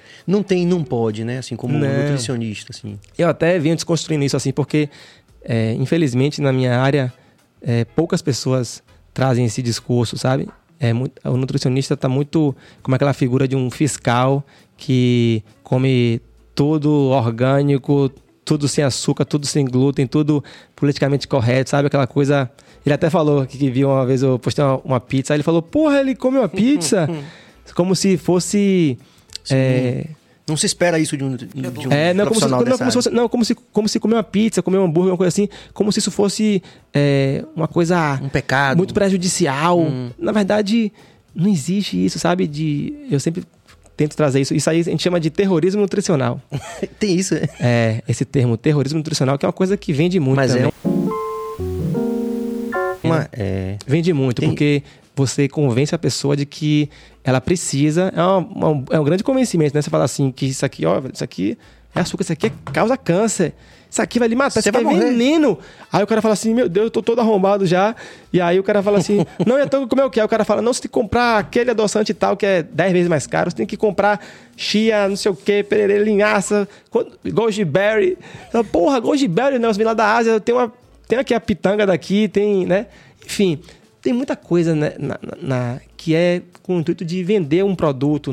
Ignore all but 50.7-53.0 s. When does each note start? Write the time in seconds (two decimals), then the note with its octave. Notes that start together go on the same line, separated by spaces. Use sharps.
50.84 E3 F#3 G3 A3 C#4 F4
51.07 A4 C6
51.59 F2 F#4
51.79 D3 E3 F#3
51.94 A3 B3 G4 A#4
52.72 F#4 C#5 F#5 C6 F6 A6